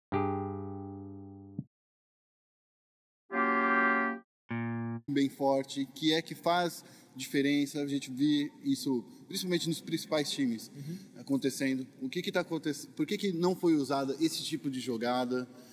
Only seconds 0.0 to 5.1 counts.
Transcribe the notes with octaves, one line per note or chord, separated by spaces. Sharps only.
G2 G4 G#4
F#3 A#3 C#4 F4 G4
A#2